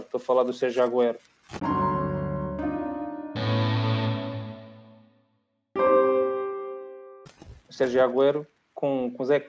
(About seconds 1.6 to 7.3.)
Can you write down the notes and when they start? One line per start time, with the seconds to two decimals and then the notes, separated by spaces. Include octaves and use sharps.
1.61 G1 D2 F#3 C#5 A#5 C6
2.59 D4 D#4 F4
3.36 A2 B3 C#4
5.76 G4 C5